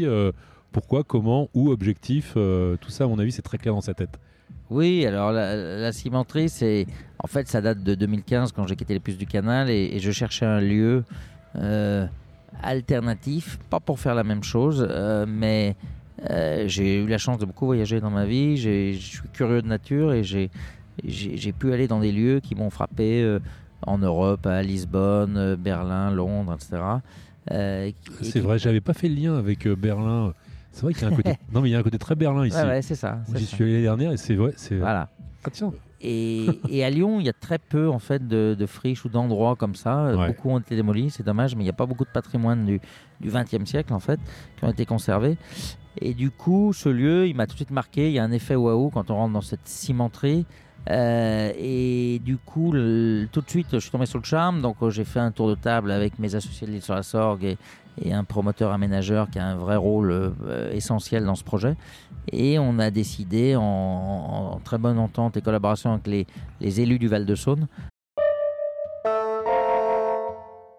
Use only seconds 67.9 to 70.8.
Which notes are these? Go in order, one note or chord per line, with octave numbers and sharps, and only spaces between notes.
D5 D#5
A3 E5 E6
A3 C5 F5 A#5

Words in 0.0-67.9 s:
euh, pourquoi, comment, où, objectif, euh, tout ça, à mon avis, c'est très clair dans sa tête. Oui, alors la, la cimenterie, c'est en fait ça date de 2015 quand j'ai quitté les puces du canal et, et je cherchais un lieu euh, alternatif, pas pour faire la même chose, euh, mais euh, j'ai eu la chance de beaucoup voyager dans ma vie. Je suis curieux de nature et j'ai pu aller dans des lieux qui m'ont frappé en Europe, à Lisbonne, Berlin, Londres, etc. Et C'est qui- vrai, j'avais pas fait le lien avec Berlin. C'est vrai qu'il y a un côté. non, mais il y a un côté très Berlin ici. Ouais, ouais, c'est ça. J'y suis allé l'année dernière et c'est vrai. C'est Voilà. Et, et à Lyon, il y a très peu en fait de, de friches ou d'endroits comme ça. Euh, Ouais. Beaucoup ont été démolis, c'est dommage, mais il n'y a pas beaucoup de patrimoine du, 20e siècle en fait qui ont été conservés. Et du coup, ce lieu, il m'a tout de suite marqué. Il y a un effet waouh quand on rentre dans cette cimenterie. Euh, et du coup, le- tout de suite, je suis tombé sur le charme. Donc, euh, j'ai fait un tour de table avec mes associés de l'île sur la Sorgue et, et un promoteur aménageur qui a un vrai rôle euh, essentiel dans ce projet. Et on a décidé, en, en très bonne entente et collaboration avec les, les élus du Val-de-Saône,